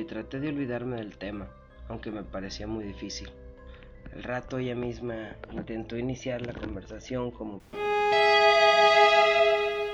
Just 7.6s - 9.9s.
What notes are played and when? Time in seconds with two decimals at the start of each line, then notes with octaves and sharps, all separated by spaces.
7.77 G#4
8.13 E5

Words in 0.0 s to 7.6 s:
y traté de olvidarme del tema, aunque me parecía muy difícil. Al rato ella misma intentó iniciar la conversación como